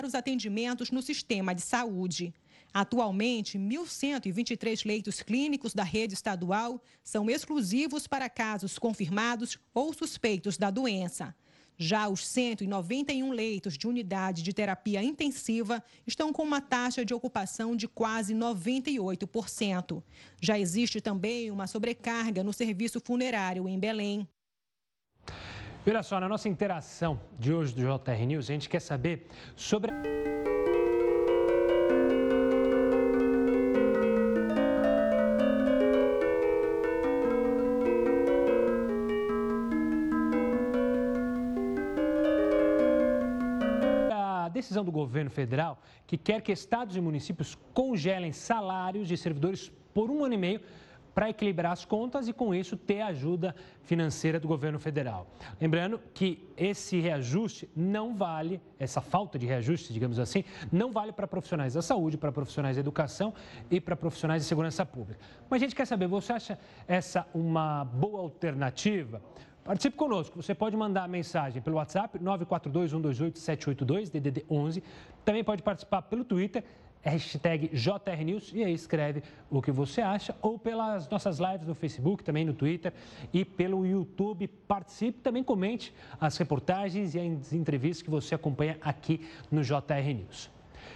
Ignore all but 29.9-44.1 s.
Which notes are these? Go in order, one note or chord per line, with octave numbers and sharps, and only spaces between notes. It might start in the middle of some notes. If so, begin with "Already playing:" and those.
Already playing: D4
A4
D4
G#4 B4
F4
A#4
F4
A#4
B4
G#4
F4 A#4 C5
F4 B4 C#5
F4 C5 D5
C4 A#4 C5
G4 A#4 C5
C4 A#4 C5
G4 A#4 C5
C5
C4 B4
G4 A#4
C4
A#4
C4
B4
G4
A3 A#4 C5
A3
A#4 C5
A3
E4
D#5
C#4 C5 D5
A3
D5 E5
A3
C5 D5
A3
C4 C#5 D#5
C4
C5 D5
G#4
B4 C#5
G#4
E4 B4
G#4 A#4
E4 A#4
E4 B4
C#4 B4
A#3 A#4
B4
C#4
B4
A#3
B4
F4 A#4
C#4 B4
F4 B4 C#5
A#3 A#4 C5
A#3
G#4
G#4
A#3
A#3
D#4
D#4
A#3
D4 B4
B3
B3 B4 C#5
B3
B3
B3
G4
D4
D#4 C5 D5
D#4 D5
C#5 D#5
G#4
D#5
C5 D5
D#4
B3 C5 D5
B3
B3
B3
A3 C#5 D#5
C#4 C5 D5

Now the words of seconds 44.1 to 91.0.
a decisão do governo federal que quer que estados e municípios congelem salários de servidores por um ano e meio para equilibrar as contas e, com isso, ter a ajuda financeira do governo federal. Lembrando que esse reajuste não vale, essa falta de reajuste, digamos assim, não vale para profissionais da saúde, para profissionais da educação e para profissionais de segurança pública. Mas a gente quer saber, você acha essa uma boa alternativa? Participe conosco. Você pode mandar mensagem pelo WhatsApp 942-128-782, DDD 11. Também pode participar pelo Twitter hashtag JRNews e aí escreve o que você acha ou pelas nossas lives no Facebook, também no Twitter e pelo YouTube. Participe, também comente as reportagens e as entrevistas que você acompanha aqui no JR News.